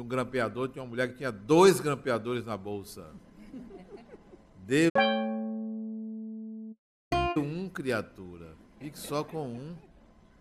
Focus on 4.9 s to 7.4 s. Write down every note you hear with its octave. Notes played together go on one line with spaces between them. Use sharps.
A3 C#5 G5
C2 F4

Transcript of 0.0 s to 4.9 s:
um grampeador. Tinha uma mulher que tinha dois grampeadores na bolsa. Dê